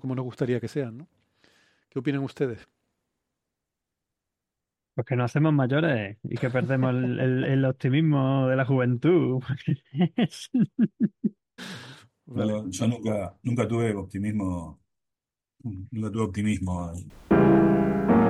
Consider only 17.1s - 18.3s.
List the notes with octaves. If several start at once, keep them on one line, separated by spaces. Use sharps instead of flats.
C#2 C#3 E3 G3
A2 F#3 A#3 C#4